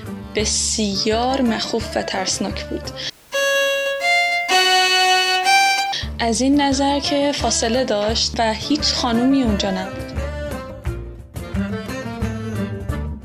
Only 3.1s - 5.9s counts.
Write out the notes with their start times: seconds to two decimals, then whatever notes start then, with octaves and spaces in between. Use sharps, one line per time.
3.32 C#5
4.00 F5
4.49 F#4 F#5
5.44 G5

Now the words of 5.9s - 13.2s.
از این نظر که فاصله داشت و هیچ خانومی اونجا نبود.